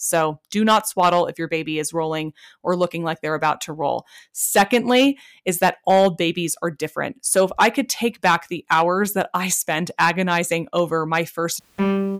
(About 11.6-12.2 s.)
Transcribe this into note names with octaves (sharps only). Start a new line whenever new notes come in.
G3